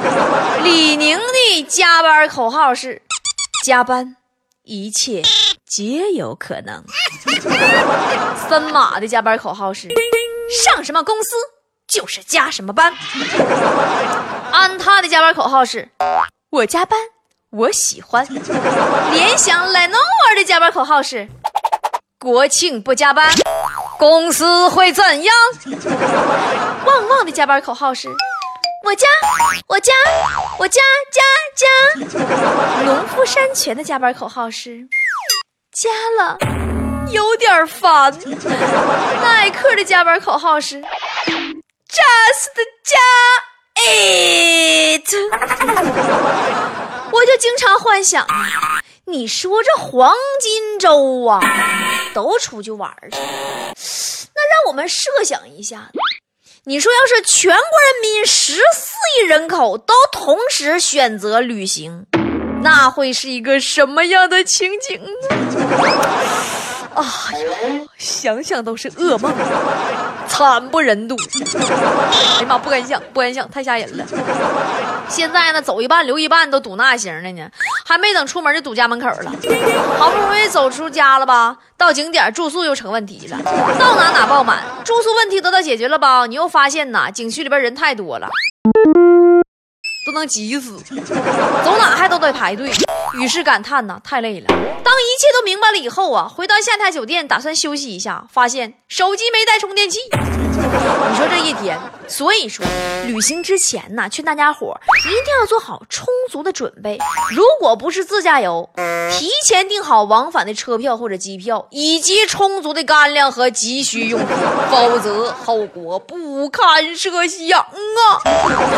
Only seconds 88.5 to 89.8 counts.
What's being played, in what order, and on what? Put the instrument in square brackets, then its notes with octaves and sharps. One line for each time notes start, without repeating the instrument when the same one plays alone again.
[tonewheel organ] A3
A4
D#4
F4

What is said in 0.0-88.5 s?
李宁的加班口号是：加班，一切皆有可能。森马的加班口号是：上什么公司就是加什么班。安踏的加班口号是：我加班，我喜欢。联想 Lenovo 的加班口号是：国庆不加班。公司会怎样？旺旺的加班口号是：我加，我加，我加加加。农夫山泉的加班口号是：加了，有点烦。耐克的加班口号是：just 加 it。我就经常幻想。你说这黄金周啊，都出去玩去，那让我们设想一下，你说要是全国人民十四亿人口都同时选择旅行，那会是一个什么样的情景呢？哎呀，想想都是噩梦，惨不忍睹。哎呀妈，不敢想，不敢想，太吓人了。现在呢，走一半留一半都堵那行了呢，还没等出门就堵家门口了。好不容易走出家了吧，到景点住宿又成问题了，到哪哪爆满。住宿问题得到解决了吧，你又发现呐，景区里边人太多了。